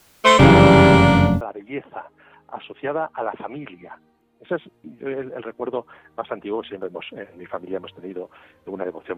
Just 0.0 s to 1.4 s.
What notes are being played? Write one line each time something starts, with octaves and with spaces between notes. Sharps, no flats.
A3 C5
F1 F#2 C#3 E3 G3 A#3 D4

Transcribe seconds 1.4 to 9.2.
la belleza, asociada a la familia, ese es el, recuerdo más antiguo que siempre hemos, en mi familia hemos tenido una devoción